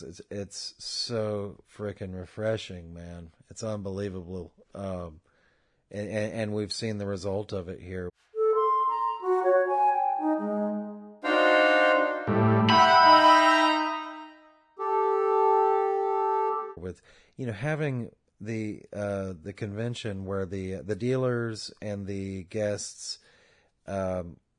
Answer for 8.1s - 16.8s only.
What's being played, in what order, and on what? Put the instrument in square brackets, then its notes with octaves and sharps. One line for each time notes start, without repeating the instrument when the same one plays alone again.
[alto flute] A4
C6
A#5
F#4
C#5
G#5
G5
D#4
G#3
[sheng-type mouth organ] D4 D#4 F#4 C5 F5 G5
[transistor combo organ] A2 G3
[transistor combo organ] E5 G5 [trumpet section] F#5 [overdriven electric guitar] B5
[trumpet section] D#4 A#5
[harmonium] G4 A4